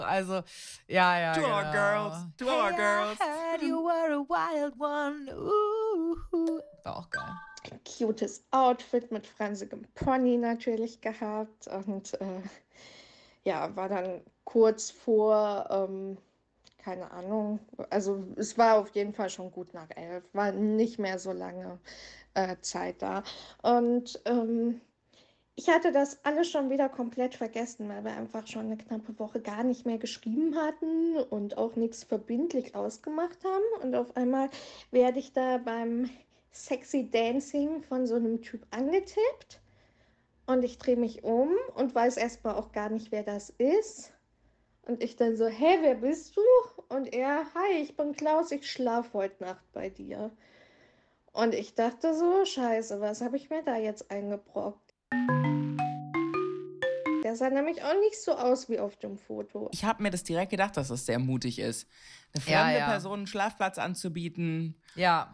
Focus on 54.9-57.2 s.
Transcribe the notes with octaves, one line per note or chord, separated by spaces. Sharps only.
B3
D3
D4
F#5
E4
F#4
C5
D#4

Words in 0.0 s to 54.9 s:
Also, ja, ja. To genau. our girls. To hey, our girls. I heard you were a wild one. Ooh. War auch geil. Ein cutes Outfit mit fransigem Pony natürlich gehabt. Und äh, ja, war dann kurz vor. Ähm, keine Ahnung. Also es war auf jeden Fall schon gut nach elf, war nicht mehr so lange äh, Zeit da. Und ähm, ich hatte das alles schon wieder komplett vergessen, weil wir einfach schon eine knappe Woche gar nicht mehr geschrieben hatten und auch nichts verbindlich ausgemacht haben. Und auf einmal werde ich da beim Sexy Dancing von so einem Typ angetippt. Und ich drehe mich um und weiß erstmal auch gar nicht, wer das ist. Und ich dann so, hä, wer bist du? Und er, hi, ich bin Klaus, ich schlafe heute Nacht bei dir. Und ich dachte so, scheiße, was habe ich mir da jetzt eingebrockt?